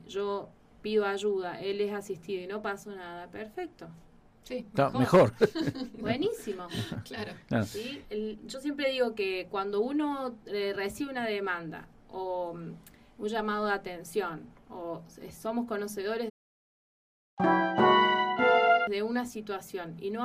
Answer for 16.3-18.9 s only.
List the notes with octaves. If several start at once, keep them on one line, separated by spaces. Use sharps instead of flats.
F#3 E4 G5
G#3 A#3 F#4 F#5 B5
B3 A4 F5